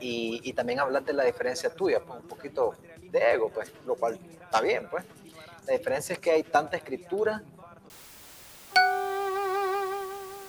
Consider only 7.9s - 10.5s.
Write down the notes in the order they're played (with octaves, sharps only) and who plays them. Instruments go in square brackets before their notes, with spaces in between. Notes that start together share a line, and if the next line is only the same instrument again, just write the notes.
[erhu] G4 [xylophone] F#5 F#6